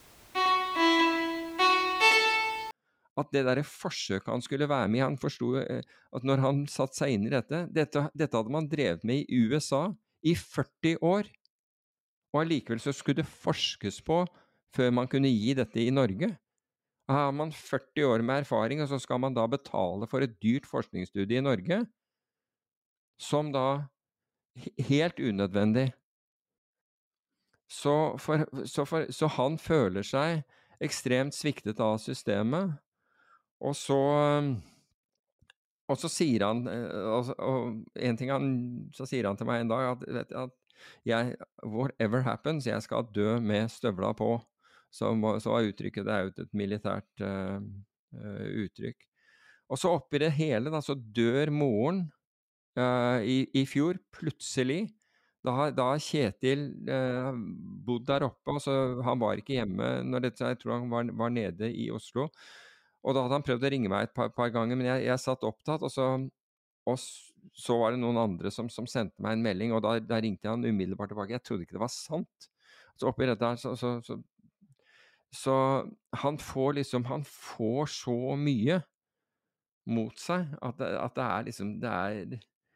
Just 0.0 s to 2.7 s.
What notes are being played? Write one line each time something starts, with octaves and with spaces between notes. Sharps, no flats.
F#4
E4
F#4
A4